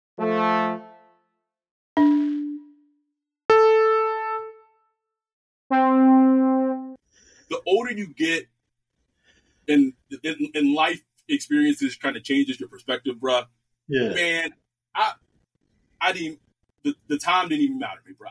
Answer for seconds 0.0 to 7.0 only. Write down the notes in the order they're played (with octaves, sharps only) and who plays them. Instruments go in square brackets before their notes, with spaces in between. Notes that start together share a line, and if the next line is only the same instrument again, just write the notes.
[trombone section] F3 A3
[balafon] D4
[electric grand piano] A4
[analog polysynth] C4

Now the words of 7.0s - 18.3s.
The older you get and in, in life experiences kind of changes your perspective, bruh. yeah. Man, I I didn't the, the time didn't even matter to me, bro.